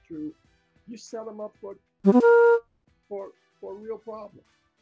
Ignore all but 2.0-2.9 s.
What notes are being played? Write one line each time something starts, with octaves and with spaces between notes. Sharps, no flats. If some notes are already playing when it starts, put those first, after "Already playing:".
G3
B3
A#4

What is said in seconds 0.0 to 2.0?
true, you set them up for